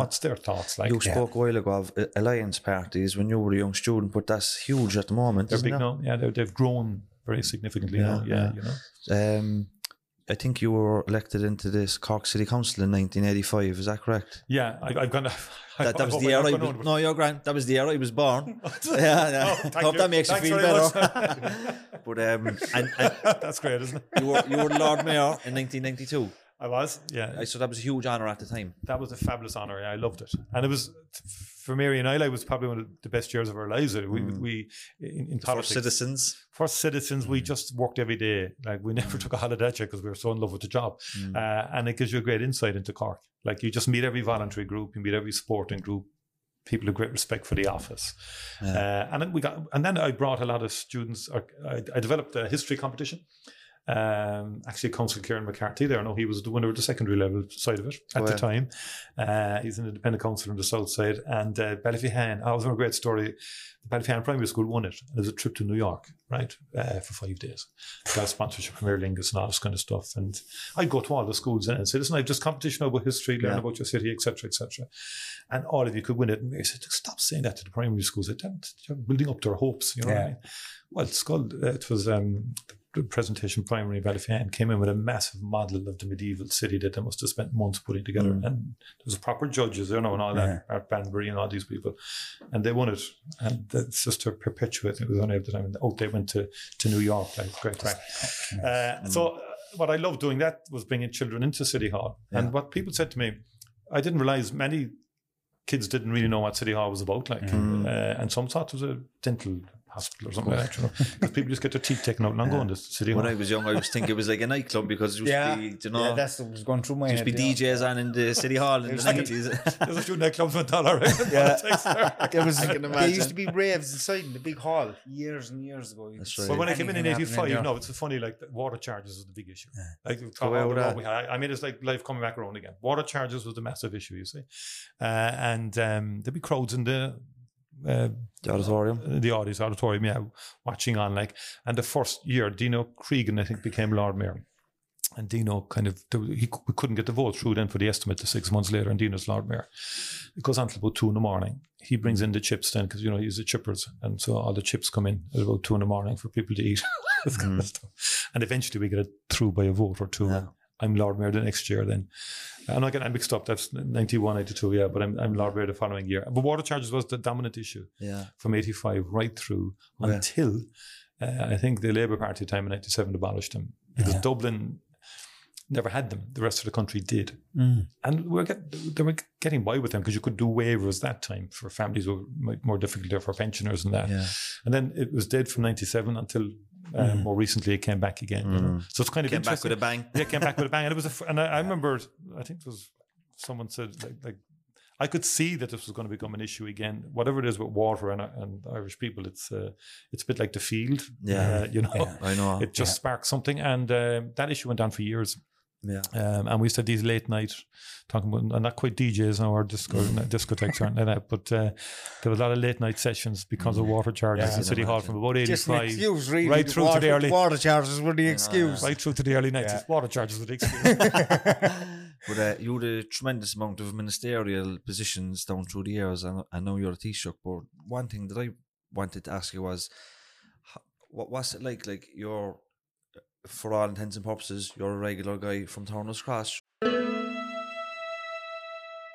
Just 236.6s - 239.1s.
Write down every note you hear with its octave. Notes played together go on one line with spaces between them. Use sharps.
A3 B3 E5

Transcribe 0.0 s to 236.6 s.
What's their thoughts like? You spoke a while ago of uh, alliance parties when you were a young student, but that's huge at the moment. They're big it? now. Yeah, they've grown very significantly Yeah, now. Yeah, yeah. you know. Um, I think you were elected into this Cork City Council in 1985. Is that correct? Yeah, I, I've gone. That, that was the year I was, no, you're grand. That was the year I was born. yeah, yeah. Oh, thank Hope you. that makes Thanks you feel better. but um, and, and That's great, isn't it? you were you were Lord Mayor in 1992. I was. Yeah, So that was a huge honour at the time. that was a fabulous honor. Yeah, I loved it, and it was for Mary and I. It was probably one of the best years of our lives. We we in, in politics. citizens. for citizens, we just worked every day. Like we never took a holiday because we were so in love with the job. Uh, and it gives you a great insight into Cork. Like you just meet every voluntary group, you meet every sporting group. People have great respect for the office, uh, and then we got. And then I brought a lot of students. Or I, I developed a history competition. Um, actually, Council Kieran McCarthy there. I know he was the winner of the secondary level side of it at Oh, the time. Uh, he's an independent council on the south side. And uh, Ballyphehane, I was a great story. The Ballyphehane Primary School won it. It was a trip to New York, right, uh, for five days. Got sponsorship from Aer Lingus and all this kind of stuff. And I'd go to all the schools and say, listen, I've just competition about history, learn Yeah. about your city, etc., etc. And all of you could win it. And I said, stop saying that to the primary schools. They're building up their hopes, you know what I mean? Well, Skull, uh, it was um, the presentation primary Ballyphehane came in with a massive model of the medieval city that they must have spent months putting together. And there was proper judges, you know, and all that, Art Banbury and all these people. And they won it. And that's just to perpetuate it was only at the time. And out they went to, to New York, like great crack. Uh, So uh, what I loved doing that was bringing children into City Hall. And what people said to me, I didn't realize many kids didn't really know what City Hall was about, like, Mm. uh, and some thought it was a dental hospital or something like that, you know, because people just get their teeth taken out and go into City Hall. When I was young, I was thinking it was like a nightclub because it used Yeah, to be, you know, yeah, that's what was going through my used to head. be yeah. DJs on in the city hall in the like a- 90s. There's a few nightclubs went all right. Yeah. yeah. There was, I can imagine. there used to be raves inside in the big hall years and years ago. That's could right. see Well, when I came in in '85, there. no, it's funny. Like the water charges was the big issue. Like we talk Go about out the we had. I mean, it's like life coming back around again. Water charges was the massive issue. You see, uh, and um, there'd be crowds in the. Uh, the auditorium. the audience auditorium, yeah, watching on like. And the first year, Dino Cregan, I think, became Lord Mayor. And Dino kind of, he, we couldn't get the vote through then for the estimate to six months later, and Dino's Lord Mayor. It goes on till about two in the morning. He brings in the chips then, because, you know, he's the chippers. And so all the chips come in at about two in the morning for people to eat. this kind of stuff. And eventually we get it through by a vote or two. Yeah. I'm Lord Mayor the next year then. I'm not getting mixed up. That's 91, 92, yeah, but I'm, I'm Lord Mayor the following year. But water charges was the dominant issue Yeah. from 85 right through Yeah. until uh, I think the Labour Party time in 97 abolished them because Dublin never had them. The rest of the country did. Mm. And we're get, they were getting by with them because you could do waivers that time for families who were more difficult there for pensioners and that. Yeah. And then it was dead from 97 until uh, more recently it came back again. You know? So it's kind of Mm. Came back with a bang. Yeah, came back with a bang, and it was. A, f- and I, I remember, I think it was someone said like, like I could see that this was going to become an issue again. Whatever it is with water and, and Irish people, it's uh, it's a bit like the field. Yeah. uh, you know, Yeah. I know. it just sparked something, and um that issue went on for years. Yeah. Um, and we used to have these late night talking about, and not quite DJs now or disco, discotheques aren't like that, but uh, there was a lot of late night sessions because of water charges Yeah. in City Hall from about Just an 85 excuse, really. right through water, to the early, water charges were the excuse. right through to the early 90s. Yeah. Water charges were the excuse. But uh, you had a tremendous amount of ministerial positions down through the years, and I know you're a Taoiseach, but one thing that I wanted to ask you was, what was it like? Like you're for all intents and purposes, you're a regular guy from Turner's Cross.